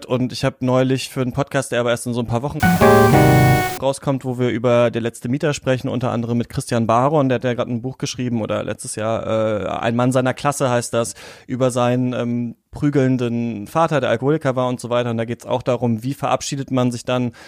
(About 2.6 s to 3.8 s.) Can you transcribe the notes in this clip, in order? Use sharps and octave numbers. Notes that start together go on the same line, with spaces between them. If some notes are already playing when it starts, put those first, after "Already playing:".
G2 F3 F#5
D2 A2 G#3 A#3 G4 C#5
D#1 G#1 C3 D#3 G3 F#4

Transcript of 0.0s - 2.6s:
Und ich habe neulich für einen Podcast, der aber erst in so ein paar Wochen